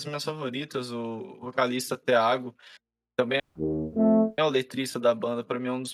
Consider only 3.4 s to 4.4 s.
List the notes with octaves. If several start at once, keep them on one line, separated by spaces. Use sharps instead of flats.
D#2
F2 A3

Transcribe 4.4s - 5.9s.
é o letrista da banda, para mim é um dos